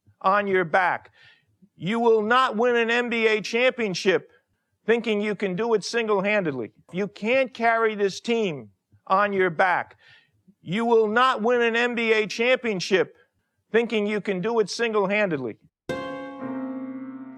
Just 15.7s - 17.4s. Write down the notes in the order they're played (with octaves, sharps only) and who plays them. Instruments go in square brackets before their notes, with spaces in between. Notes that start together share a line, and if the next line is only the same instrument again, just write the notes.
[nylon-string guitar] C#4 F5 [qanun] C5
[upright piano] C3 A#3 C4